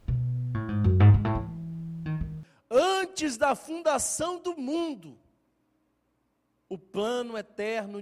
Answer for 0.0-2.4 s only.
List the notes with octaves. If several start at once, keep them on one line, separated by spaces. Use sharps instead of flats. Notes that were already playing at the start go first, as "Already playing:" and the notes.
B2
A2
G#2
F#2
G#2
G#2
A2
E3
D#3
D#3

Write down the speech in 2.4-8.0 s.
antes da fundação do mundo, o plano eterno